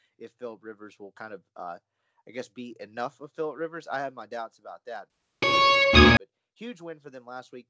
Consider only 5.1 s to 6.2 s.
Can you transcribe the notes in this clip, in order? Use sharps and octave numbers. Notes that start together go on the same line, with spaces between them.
C#5
D2 A#2 D#6 G#6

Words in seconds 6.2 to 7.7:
But huge win for them last week.